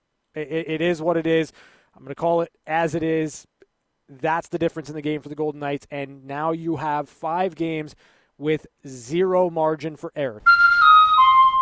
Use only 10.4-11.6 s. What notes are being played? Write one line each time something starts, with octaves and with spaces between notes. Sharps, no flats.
F6
F6
F6
D#6
C6